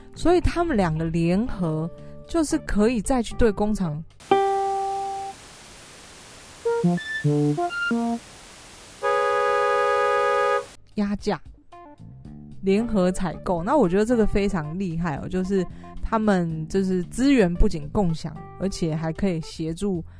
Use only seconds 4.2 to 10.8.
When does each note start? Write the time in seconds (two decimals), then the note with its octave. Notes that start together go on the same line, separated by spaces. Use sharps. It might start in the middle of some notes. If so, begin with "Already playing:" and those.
4.31 G4
6.65 A#4
6.84 F3
6.97 A6
7.24 D3
7.57 F4
7.70 F6
7.91 A#3
9.03 G#4 B4 C#5